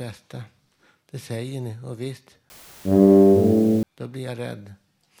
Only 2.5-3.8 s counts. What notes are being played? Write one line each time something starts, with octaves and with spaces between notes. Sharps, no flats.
G2
A2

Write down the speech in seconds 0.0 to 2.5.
bästa. Det säger ni, och visst,